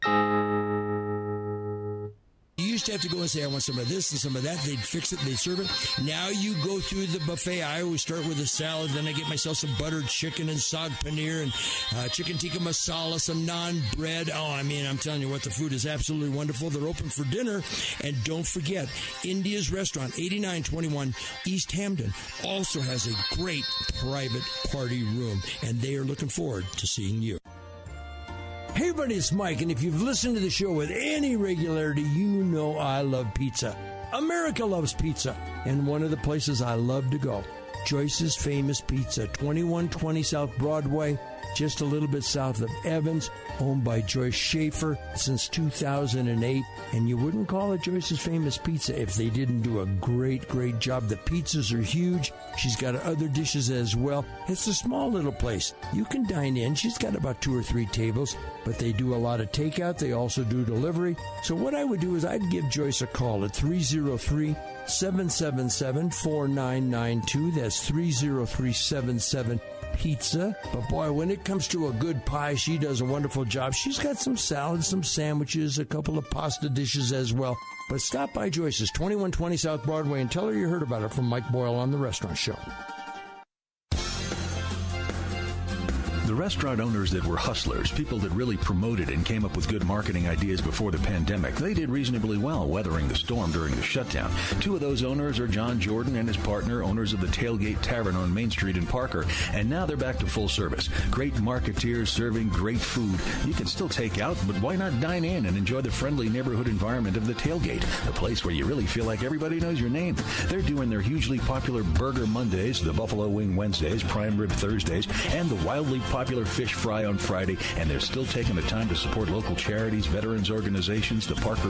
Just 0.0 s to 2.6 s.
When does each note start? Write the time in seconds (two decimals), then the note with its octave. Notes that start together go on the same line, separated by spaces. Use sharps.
0.02 G#2 G#4 E6 A#6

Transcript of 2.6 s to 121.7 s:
used to have to go and say, I want some of this and some of that. They'd fix it, they'd serve it. Now you go through the buffet. I always start with a salad, then I get myself some buttered chicken and saag paneer and uh, chicken tikka masala, some naan bread. Oh, I mean, I'm telling you what, the food is absolutely wonderful. They're open for dinner. And don't forget, India's Restaurant, 8921 East Hampden, also has a great private party room. And they are looking forward to seeing you. Hey, everybody, it's Mike, and if you've listened to the show with any regularity, you know I love pizza. America loves pizza, and one of the places I love to go, Joyce's Famous Pizza, 2120 South Broadway just a little bit south of Evans, owned by Joyce Schaefer since 2008. And you wouldn't call it Joyce's Famous Pizza if they didn't do a great, great job. The pizzas are huge. She's got other dishes as well. It's a small little place. You can dine in. She's got about two or three tables, but they do a lot of takeout. They also do delivery. So what I would do is I'd give Joyce a call at 303 777 4992. That's 30377 pizza. But boy, when it comes to a good pie, she does a wonderful job. She's got some salads, some sandwiches, a couple of pasta dishes as well. But stop by Joyce's, 2120 South Broadway, and tell her you heard about it from Mike Boyle on The Restaurant Show. The restaurant owners that were hustlers, people that really promoted and came up with good marketing ideas before the pandemic, they did reasonably well weathering the storm during the shutdown. Two of those owners are John Jordan and his partner, owners of the Tailgate Tavern on Main Street in Parker, and now they're back to full service. Great marketeers serving great food. You can still take out, but why not dine in and enjoy the friendly neighborhood environment of the Tailgate, a place where you really feel like everybody knows your name. They're doing their hugely popular Burger Mondays, the Buffalo Wing Wednesdays, Prime Rib Thursdays, and the wildly popular popular fish fry on Friday, and they're still taking the time to support local charities, veterans organizations, the Parker